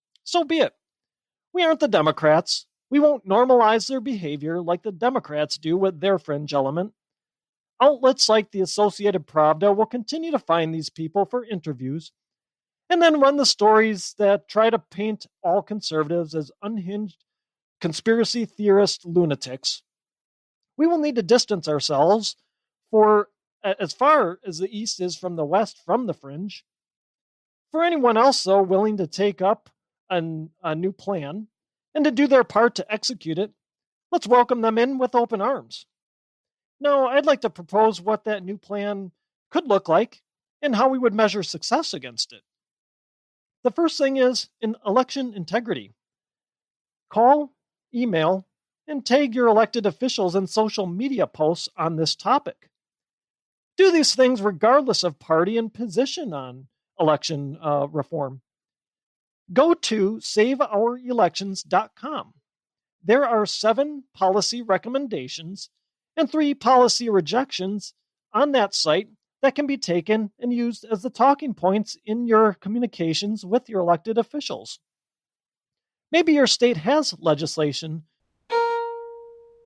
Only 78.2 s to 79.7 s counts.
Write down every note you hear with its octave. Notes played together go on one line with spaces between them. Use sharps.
A#4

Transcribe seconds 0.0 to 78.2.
So be it. We aren't the Democrats. We won't normalize their behavior like the Democrats do with their fringe element. Outlets like the Associated Pravda will continue to find these people for interviews and then run the stories that try to paint all conservatives as unhinged conspiracy theorist lunatics. We will need to distance ourselves for as far as the East is from the West from the fringe. For anyone else, though, willing to take up an, a new plan and to do their part to execute it, let's welcome them in with open arms. Now, I'd like to propose what that new plan could look like and how we would measure success against it. The first thing is in election integrity. Call, email, and tag your elected officials in social media posts on this topic. Do these things regardless of party and position on election uh, reform. Go to saveourelections.com. There are seven policy recommendations and three policy rejections on that site that can be taken and used as the talking points in your communications with your elected officials. Maybe your state has legislation